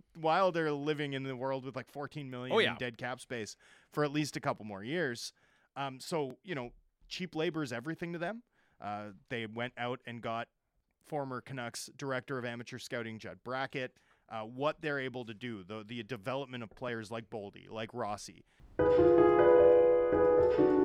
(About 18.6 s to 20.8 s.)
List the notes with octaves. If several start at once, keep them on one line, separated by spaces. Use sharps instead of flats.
G#4 B4
F4 G#4
F4 G#4
B4 D5
B4 D5
G#4 B4
F#4 A4
D4 F#4